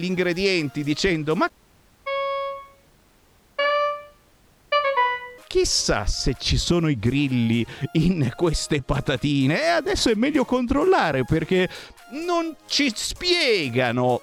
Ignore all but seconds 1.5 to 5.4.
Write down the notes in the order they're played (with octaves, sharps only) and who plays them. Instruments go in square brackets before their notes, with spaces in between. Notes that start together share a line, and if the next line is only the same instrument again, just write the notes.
[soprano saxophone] C#5
D5
D5
C#5
B4